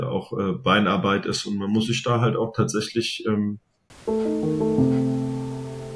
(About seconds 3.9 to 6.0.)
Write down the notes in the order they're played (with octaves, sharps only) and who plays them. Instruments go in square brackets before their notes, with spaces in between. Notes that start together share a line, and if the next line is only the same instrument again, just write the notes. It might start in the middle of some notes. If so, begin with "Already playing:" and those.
[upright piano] A3
D#4
D#3
A3
C3